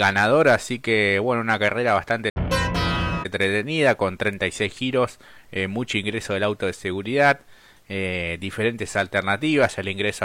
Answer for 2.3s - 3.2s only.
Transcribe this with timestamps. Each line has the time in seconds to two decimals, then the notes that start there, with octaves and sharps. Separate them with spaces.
2.37 E1 A#1 F2
2.51 C4 B4 C5
2.74 E2 C#3 A#3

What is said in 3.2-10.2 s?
entretenida con 36 giros, eh, mucho ingreso del auto de seguridad, eh, diferentes alternativas, el ingreso